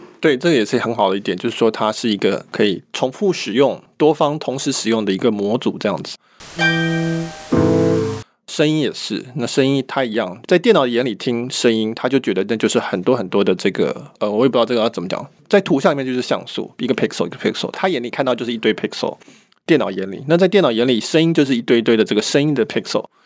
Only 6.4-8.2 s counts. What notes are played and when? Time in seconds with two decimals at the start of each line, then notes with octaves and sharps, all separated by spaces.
6.59 E3 D#5 G5 D6
7.52 G#2 C3 E3 A4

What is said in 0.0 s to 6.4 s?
对，这也是很好的一点，就是说它是一个可以重复使用、多方同时使用的一个模组，这样子。